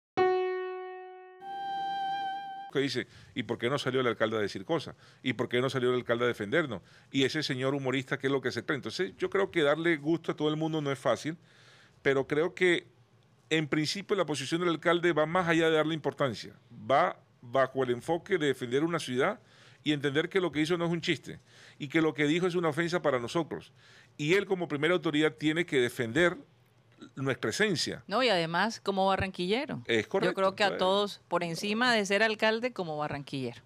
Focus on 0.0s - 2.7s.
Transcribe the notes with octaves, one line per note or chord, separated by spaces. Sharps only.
F#4
G5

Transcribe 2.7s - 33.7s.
que dice, ¿y por qué no salió el alcalde a decir cosas? ¿Y por qué no salió el alcalde a defendernos? Y ese señor humorista, ¿qué es lo que se cree? Entonces, yo creo que darle gusto a todo el mundo no es fácil, pero creo que en principio la posición del alcalde va más allá de darle importancia, va bajo el enfoque de defender una ciudad y entender que lo que hizo no es un chiste y que lo que dijo es una ofensa para nosotros. Y él como primera autoridad tiene que defender nuestra esencia. No, y además como barranquillero. Es correcto. Yo creo que a todos, por encima de ser alcalde, como barranquillero.